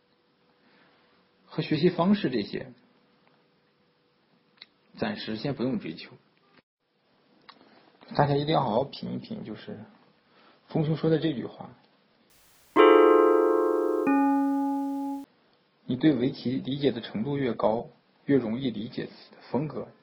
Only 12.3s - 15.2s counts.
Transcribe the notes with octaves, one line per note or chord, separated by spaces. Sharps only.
D#4 F4 F#4 G#4 A4 C5
C#4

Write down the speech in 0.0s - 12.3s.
和学习方式这些，暂时先不用追求。大家一定要好好品一品，就是风兄说的这句话：